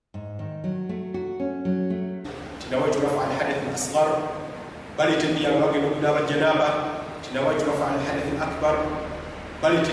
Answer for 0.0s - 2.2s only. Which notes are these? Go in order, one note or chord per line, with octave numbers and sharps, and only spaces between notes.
G#2
D#3
F#3
A3
F#4
C#4
F#3
A3